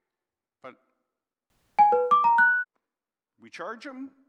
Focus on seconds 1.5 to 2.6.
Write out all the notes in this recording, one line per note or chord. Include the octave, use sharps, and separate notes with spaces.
G#5
B4
D6
A#5
F#6